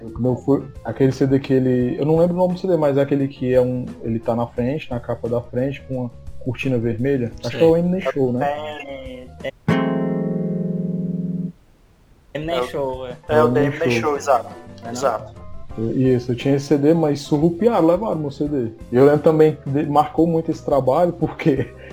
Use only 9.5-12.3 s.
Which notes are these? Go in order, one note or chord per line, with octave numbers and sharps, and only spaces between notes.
E3 F#3 G#3 A3 C4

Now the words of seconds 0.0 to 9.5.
Eu fui, aquele CD que ele. Eu não lembro o nome do CD, mas é aquele que é um. Ele tá na frente, na capa da frente, com uma cortina vermelha. Acho que é o Eminem Show, né? Tem...